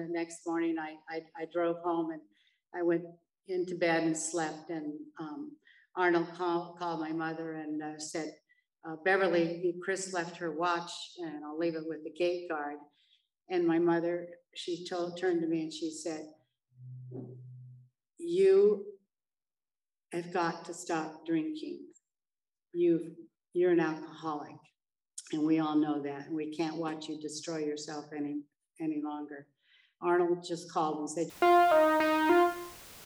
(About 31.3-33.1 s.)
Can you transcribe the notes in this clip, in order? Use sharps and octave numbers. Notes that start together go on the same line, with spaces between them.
F4
D#4
D#4
F4